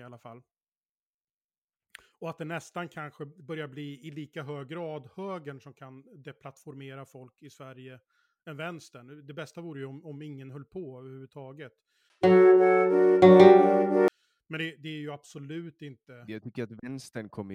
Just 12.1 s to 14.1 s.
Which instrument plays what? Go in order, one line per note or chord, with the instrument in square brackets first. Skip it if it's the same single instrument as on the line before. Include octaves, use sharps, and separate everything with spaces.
[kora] F#3 [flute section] F#4 A4 C#5 F#5
[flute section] F#4 A4 C#5 F#5
D4 F#4 A#4
[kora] F#3 [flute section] D4 F#4 A#4
[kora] G3
[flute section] D4 F#4 A#4
D4 F#4 A#4